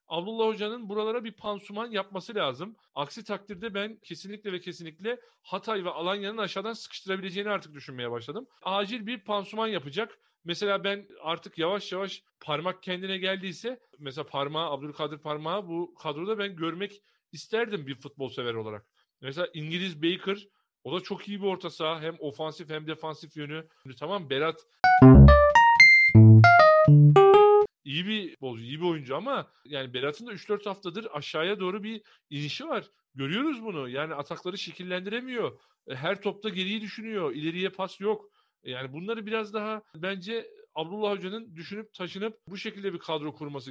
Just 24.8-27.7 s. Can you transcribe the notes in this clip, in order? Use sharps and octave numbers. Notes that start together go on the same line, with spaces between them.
F#5
C3
C#2
D5
A#5
C7
A2
F5
D#5
D3
G4
G#4